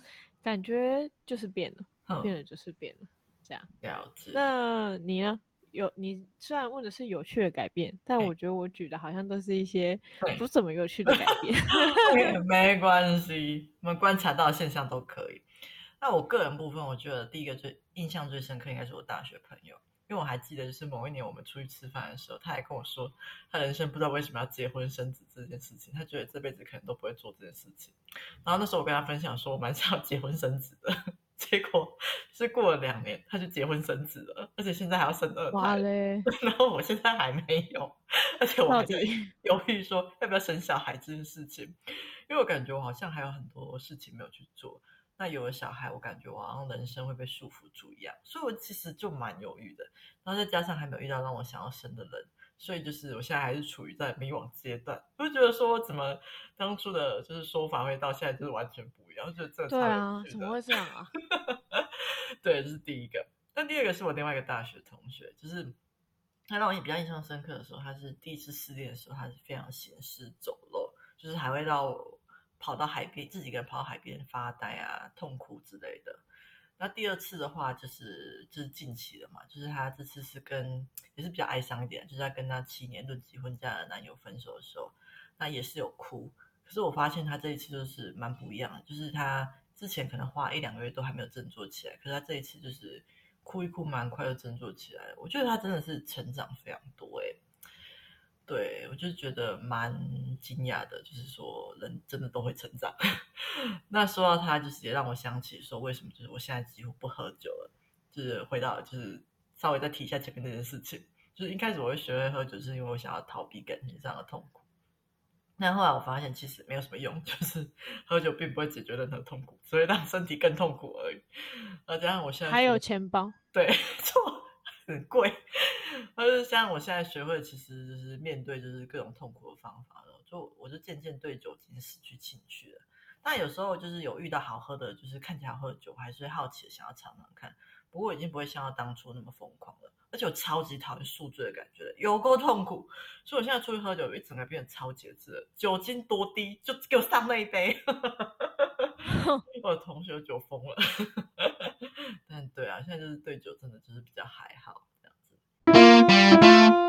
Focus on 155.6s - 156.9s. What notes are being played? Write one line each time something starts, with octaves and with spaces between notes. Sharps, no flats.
E4
A#3 F4
G3
E4
A3 F4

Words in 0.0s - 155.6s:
感觉就是变了，嗯、变了就是变了，这样。了解。那你呢？有你虽然问的是有趣的改变，但我觉得我举的好像都是一些不怎么有趣的改变。没关系，我们观察到的现象都可以。那我个人部分，我觉得第一个最印象最深刻应该是我大学朋友，因为我还记得就是某一年我们出去吃饭的时候，他还跟我说他人生不知道为什么要结婚生子这件事情，他觉得这辈子可能都不会做这件事情。然后那时候我跟他分享说，我蛮想要结婚生子的。结果是过了两年，他就结婚生子了，而且现在还要生二胎。嘞！然后我现在还没有，而且我还在犹豫说要不要生小孩这件事情，因为我感觉我好像还有很多事情没有去做。那有了小孩，我感觉我好像人生会被束缚住一样，所以我其实就蛮犹豫的。然后再加上还没有遇到让我想要生的人。所以就是我现在还是处于在迷惘阶段，我就觉得说怎么当初的就是说法会到现在就是完全不一样，就这对啊，怎么会这样啊？对，这是第一个。那第二个是我另外一个大学同学，就是他让我也比较印象深刻的时候，他是第一次失恋的时候，他是非常行尸走肉，就是还会让我跑到海边，自己一个人跑到海边发呆啊、痛哭之类的。那第二次的话，就是就是近期的嘛，就是她这次是跟也是比较哀伤一点，就是她跟她七年论及婚嫁的男友分手的时候，那也是有哭。可是我发现她这一次就是蛮不一样，就是她之前可能花一两个月都还没有振作起来，可是她这一次就是哭一哭，蛮快就振作起来了。我觉得她真的是成长非常多诶。对，我就觉得蛮惊讶的，就是说人真的都会成长。那说到他，就是也让我想起说，为什么就是我现在几乎不喝酒了，就是回到就是稍微再提一下前面那件事情，就是一开始我会学会喝酒，是因为我想要逃避感情上的痛苦。但后来我发现其实没有什么用， 就是喝酒并不会解决任何痛苦，所以让身体更痛苦而已。而加上我现在还有钱包，对，错，很贵。而是像我现在学会，其实就是面对就是各种痛苦的方法了。就我就渐渐对酒精失去兴趣了。但有时候就是有遇到好喝的，就是看起来好喝的酒，我还是好奇的想要尝尝看。不过已经不会像当初那么疯狂了。而且我超级讨厌宿醉的感觉，有够痛苦。所以我现在出去喝酒，一整个变得超节制了。酒精多低，就给我上那一杯。我的同学酒疯了。但对啊，现在就是对酒真的就是比较还好。